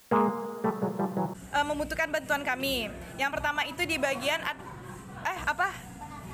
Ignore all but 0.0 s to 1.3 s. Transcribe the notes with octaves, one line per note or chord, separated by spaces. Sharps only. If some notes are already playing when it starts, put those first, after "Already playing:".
G#3 A#3
G3 A3
F#3 G#3
F3 G3
E3 F#3